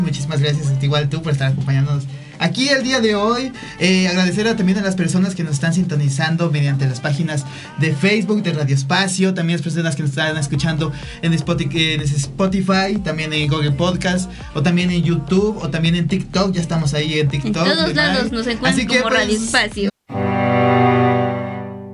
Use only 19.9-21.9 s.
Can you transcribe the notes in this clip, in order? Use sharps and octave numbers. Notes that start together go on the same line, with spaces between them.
G2 B2 G3